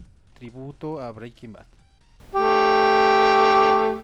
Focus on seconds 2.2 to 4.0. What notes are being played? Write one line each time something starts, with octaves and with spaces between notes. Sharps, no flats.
A3 G4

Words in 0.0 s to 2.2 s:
tributo a Breaking Bad.